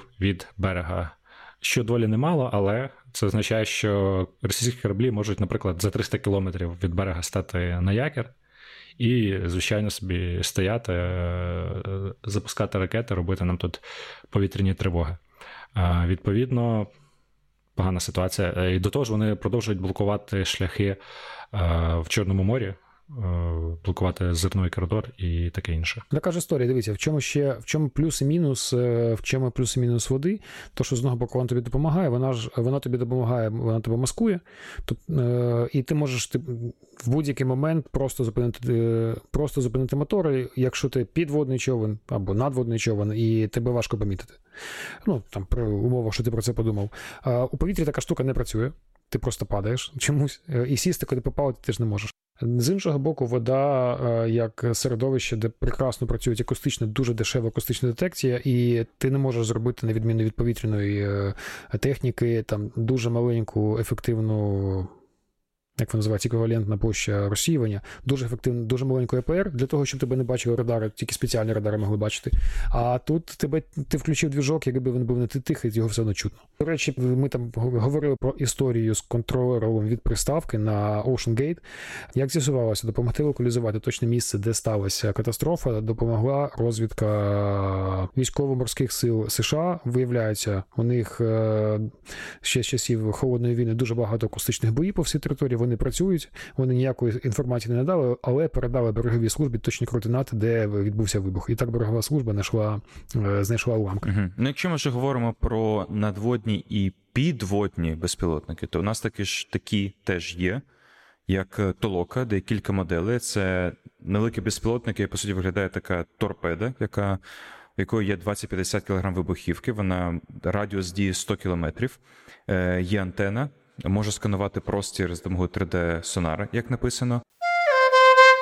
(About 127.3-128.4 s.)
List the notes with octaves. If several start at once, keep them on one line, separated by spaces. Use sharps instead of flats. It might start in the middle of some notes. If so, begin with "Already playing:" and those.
F5
D5
C5
C5
C5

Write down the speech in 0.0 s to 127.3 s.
від берега. Що доволі немало, але це означає, що російські кораблі можуть, наприклад, за 300 кілометрів від берега стати на якір і, звичайно, собі стояти, е, запускати ракети, робити нам тут повітряні тривоги. Відповідно, погана ситуація. Е, і до того ж, вони продовжують блокувати шляхи е, в Чорному морі. Е, блокувати зерновий коридор і таке інше. Така ж історія. Дивіться, в чому ще в чому плюс і мінус, е, в чому плюс і мінус води, то що з одного боку вона тобі допомагає, вона ж вона тобі допомагає, вона тебе маскує, то, е, і ти можеш ти, в будь-який момент просто зупинити просто зупинити мотори, якщо ти підводний човен або надводний човен, і тебе важко помітити. Ну там при умовах, що ти про це подумав. У повітрі така штука не працює. Ти просто падаєш чомусь. І сісти, коли попав, ти теж не можеш. З іншого боку, вода е, як середовище, де прекрасно працюють акустична, дуже дешева акустична детекція, і ти не можеш зробити, на відміну від повітряної е, техніки, там дуже маленьку ефективну як вона називається, еквівалентна площа розсіювання, дуже ефективно, дуже маленьку ЕПР, для того, щоб тебе не бачили радари, тільки спеціальні радари могли бачити. А тут тебе ти включив двіжок, якби він був не тихий, його все одно чутно. До речі, ми там говорили про історію з контролером від приставки на Ocean Gate. Як з'ясувалося, допомогти локалізувати точне місце, де сталася катастрофа, допомогла розвідка військово-морських сил США. Виявляється, у них е, ще з часів холодної війни дуже багато акустичних боїв по всій території вони працюють, вони ніякої інформації не надали, але передали береговій службі точні координати, де відбувся вибух. І так берегова служба знайшла е, знайшла уламки. Угу. Ну, якщо ми вже говоримо про надводні і підводні безпілотники, то у нас такі ж такі теж є. Як толока, де кілька моделей. Це невеликі безпілотники, по суті, виглядає така торпеда, яка в якої є 20-50 кг вибухівки. Вона радіус дії 100 км. Е, Є антена, може сканувати простір з допомогою 3D-сонара, як написано.